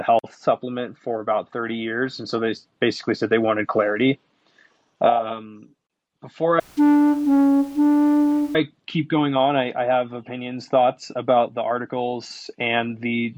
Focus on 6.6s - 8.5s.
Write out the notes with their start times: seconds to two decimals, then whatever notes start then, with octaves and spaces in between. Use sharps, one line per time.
6.78 D4
7.26 C#4
7.76 D4